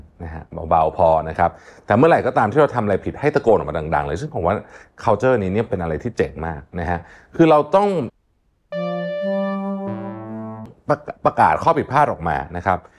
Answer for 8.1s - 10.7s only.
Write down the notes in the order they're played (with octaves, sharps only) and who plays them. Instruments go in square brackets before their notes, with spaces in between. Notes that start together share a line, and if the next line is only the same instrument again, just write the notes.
[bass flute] F3 [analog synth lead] D5
[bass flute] G3
[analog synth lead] A2
[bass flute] A3